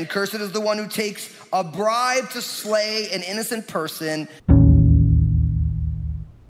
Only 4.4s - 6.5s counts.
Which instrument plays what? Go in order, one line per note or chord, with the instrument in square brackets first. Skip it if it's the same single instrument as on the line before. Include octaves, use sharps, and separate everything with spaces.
[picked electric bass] D1 A1 D#2 C#4